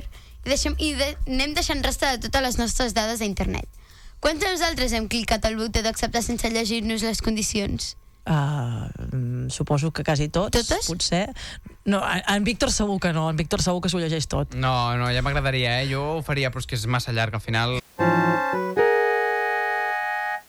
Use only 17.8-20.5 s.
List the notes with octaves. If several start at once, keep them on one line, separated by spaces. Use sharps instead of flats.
G#2 E3 F3 C#4 C5 A5
F#3 B4
G#4 A#4 D#5 F#5 G#5